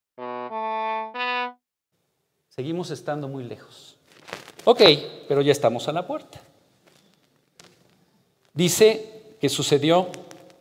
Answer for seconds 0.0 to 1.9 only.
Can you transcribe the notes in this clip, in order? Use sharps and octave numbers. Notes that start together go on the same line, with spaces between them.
B2
A3
B3